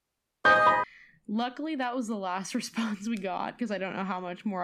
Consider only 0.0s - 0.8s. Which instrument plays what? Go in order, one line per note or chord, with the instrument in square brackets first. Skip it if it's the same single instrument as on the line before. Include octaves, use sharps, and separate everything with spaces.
[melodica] G#4 D#5 [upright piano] G6
[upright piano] B5